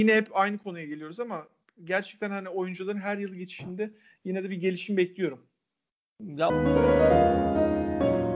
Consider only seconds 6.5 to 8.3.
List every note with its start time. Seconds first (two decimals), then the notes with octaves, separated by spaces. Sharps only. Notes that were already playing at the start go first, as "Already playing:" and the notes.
Already playing: D#2 D#3 G#3 B3 B4
6.65 C#4 C#5
6.76 A#3 A#4
6.84 B4
6.88 C#4 C#5
6.99 D#4 D#5
7.10 F2 C#3 G#3 F4 F5
7.55 D#4 D#5
8.00 A#2 F#3 C#4 C#5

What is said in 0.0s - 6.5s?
yine hep aynı konuya geliyoruz ama gerçekten hani oyuncuların her yıl geçişinde yine de bir gelişim bekliyorum. Ya